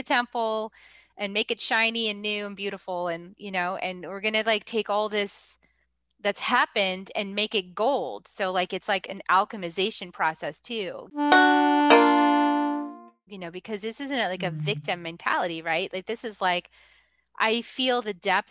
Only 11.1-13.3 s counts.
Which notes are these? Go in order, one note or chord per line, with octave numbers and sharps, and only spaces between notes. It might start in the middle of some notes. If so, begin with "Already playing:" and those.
D4
F#4
A#3 F4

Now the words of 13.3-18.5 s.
you know because this isn't like a mm. victim mentality right like this is like I feel the depth